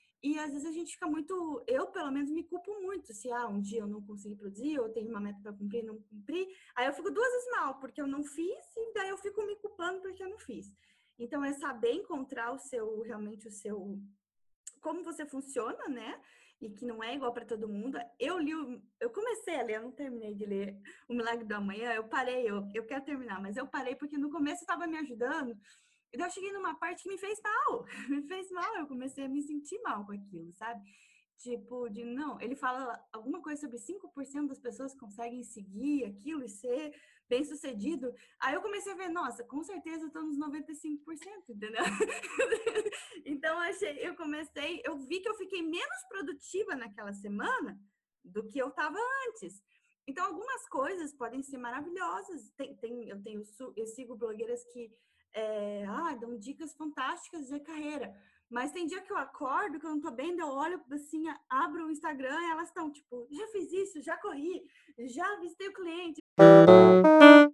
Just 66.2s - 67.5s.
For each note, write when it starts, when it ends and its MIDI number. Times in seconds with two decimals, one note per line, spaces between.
66.39 66.64 52
66.39 66.61 55
66.67 66.91 45
66.67 67.01 54
67.04 67.36 63
67.21 67.42 62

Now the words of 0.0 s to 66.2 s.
E às vezes a gente fica muito, eu pelo menos me culpo muito se ah, um dia eu não consegui produzir, ou tenho uma meta para cumprir não cumpri, aí eu fico duas vezes mal porque eu não fiz e daí eu fico me culpando porque eu não fiz. Então é saber encontrar o seu realmente o seu como você funciona, né? E que não é igual para todo mundo. Eu li, eu comecei a ler, eu não terminei de ler O Milagre da Manhã, eu parei, eu, eu quero terminar, mas eu parei porque no começo estava me ajudando. E daí eu cheguei numa parte que me fez mal, me fez mal, eu comecei a me sentir mal com aquilo, sabe? Tipo, de não, ele fala alguma coisa sobre 5% das pessoas conseguem seguir aquilo e ser bem sucedido. Aí eu comecei a ver, nossa, com certeza eu tô nos 95%, entendeu? então achei, eu comecei, eu vi que eu fiquei menos produtiva naquela semana do que eu estava antes. Então, algumas coisas podem ser maravilhosas. Tem, tem, eu tenho, eu sigo blogueiras que é, ah, dão dicas fantásticas de carreira. Mas tem dia que eu acordo, que eu não tô bem, eu olho assim, abro o Instagram e elas estão tipo, já fiz isso, já corri, já visitei o cliente.